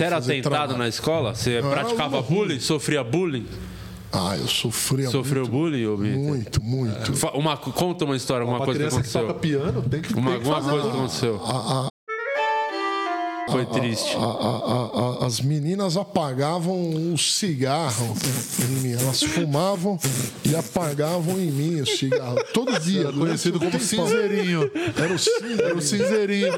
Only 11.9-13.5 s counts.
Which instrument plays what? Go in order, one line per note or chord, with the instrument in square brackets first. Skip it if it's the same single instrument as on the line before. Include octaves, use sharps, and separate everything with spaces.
[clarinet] A4
A#4
C#5
[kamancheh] A4 [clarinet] D5
[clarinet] E4 [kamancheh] G4
[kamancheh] F4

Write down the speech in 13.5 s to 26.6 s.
a- Foi a- triste. a- a- a- as meninas apagavam o cigarro em mim. Elas fumavam e apagavam em mim o cigarro. Todo dia. Era conhecido durante como cinzeirinho. Era o cinzeirinho. Era o cinzeirinho